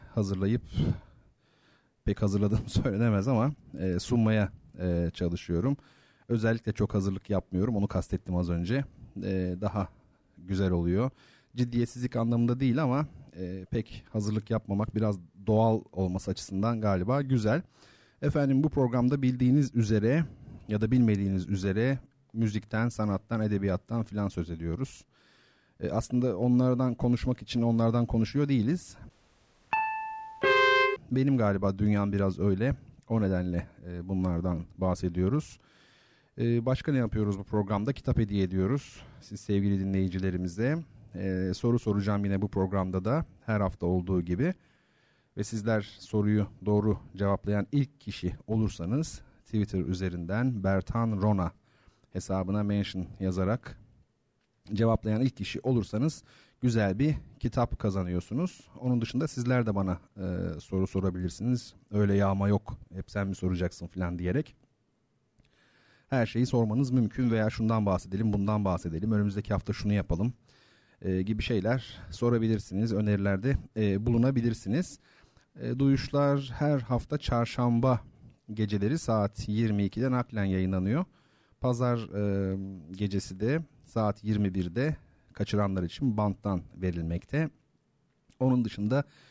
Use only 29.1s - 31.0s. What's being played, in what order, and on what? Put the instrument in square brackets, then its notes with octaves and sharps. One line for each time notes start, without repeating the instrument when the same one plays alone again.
[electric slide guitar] A5
[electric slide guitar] G4 G#4 [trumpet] C5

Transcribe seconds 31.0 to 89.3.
Benim galiba dünyam biraz öyle. O nedenle e, bunlardan bahsediyoruz. E, başka ne yapıyoruz bu programda? Kitap hediye ediyoruz. Siz sevgili dinleyicilerimize. Soru soracağım yine bu programda da her hafta olduğu gibi. Ve sizler soruyu doğru cevaplayan ilk kişi olursanız Twitter üzerinden Bertan Rona hesabına mention yazarak cevaplayan ilk kişi olursanız güzel bir kitap kazanıyorsunuz. Onun dışında sizler de bana e, soru sorabilirsiniz. Öyle yağma yok hep sen mi soracaksın falan diyerek. Her şeyi sormanız mümkün veya şundan bahsedelim bundan bahsedelim önümüzdeki hafta şunu yapalım e, gibi şeyler sorabilirsiniz. Önerilerde e, bulunabilirsiniz. E, duyuşlar her hafta çarşamba geceleri saat 22'de naklen yayınlanıyor. Pazar e, gecesi de saat 21'de kaçıranlar için banttan verilmekte. Onun dışında